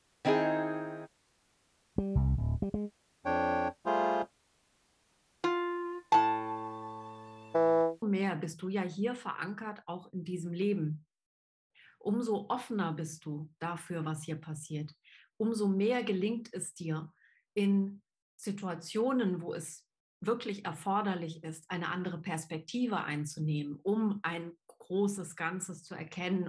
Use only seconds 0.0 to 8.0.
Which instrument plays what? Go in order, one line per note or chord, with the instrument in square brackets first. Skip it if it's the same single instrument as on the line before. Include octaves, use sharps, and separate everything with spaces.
[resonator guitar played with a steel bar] D#3 C4 D#4 E4 G#4
[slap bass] G3
C2
D1
G3
G#3
[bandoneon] F2 D4 C#5 G5
G3 A3 F4 G#4 C5
[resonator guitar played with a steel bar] F4
A2 A5
[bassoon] E3